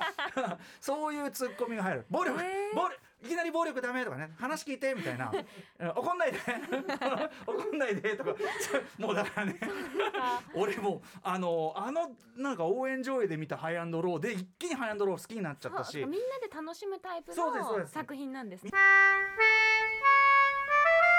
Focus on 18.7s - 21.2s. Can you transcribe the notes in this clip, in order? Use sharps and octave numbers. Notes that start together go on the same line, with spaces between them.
G4
A4
C#5
D5
E5
F5